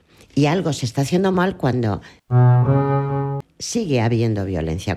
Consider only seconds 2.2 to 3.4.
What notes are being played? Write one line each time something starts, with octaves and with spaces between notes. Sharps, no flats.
B2
C#3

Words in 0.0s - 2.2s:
Y algo se está haciendo mal cuando